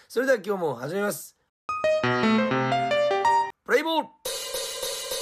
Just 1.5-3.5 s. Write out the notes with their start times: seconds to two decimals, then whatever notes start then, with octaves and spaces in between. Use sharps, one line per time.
1.69 D#6
1.84 D#5
2.03 B2
2.23 A3
2.38 C5
2.51 C3
2.72 F5
2.91 D5
3.11 G4
3.25 A#5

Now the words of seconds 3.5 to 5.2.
プレイボール